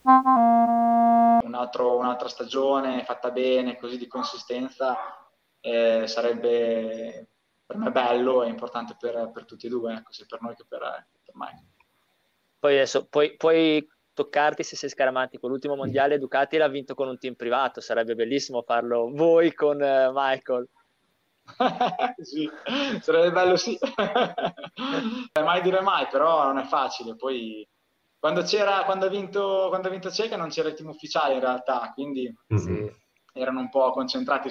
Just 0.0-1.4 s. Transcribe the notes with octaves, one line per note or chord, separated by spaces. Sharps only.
C4
C4
A#3
A#3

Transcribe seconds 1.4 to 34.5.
un altro, un'altra stagione fatta bene, così di consistenza, eh, sarebbe per me bello e importante per, per, tutti e due, ecco, sia per noi che per, per Mike. Poi adesso puoi, puoi toccarti se sei scaramantico. L'ultimo mondiale Ducati l'ha vinto con un team privato, sarebbe bellissimo farlo voi con uh, Michael. sì, sarebbe bello sì. mai dire mai, però non è facile. Poi quando, c'era, quando, ha vinto, quando ha vinto Ceca non c'era il team ufficiale in realtà, quindi mm-hmm. erano un po' concentrati